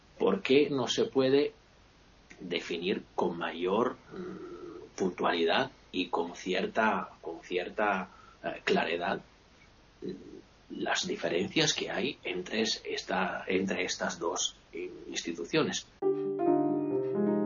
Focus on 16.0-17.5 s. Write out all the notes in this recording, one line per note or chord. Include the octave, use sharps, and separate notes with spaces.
D3 G4
G3
F4
D3 D#4
G3
C3
F3 G#3
D#4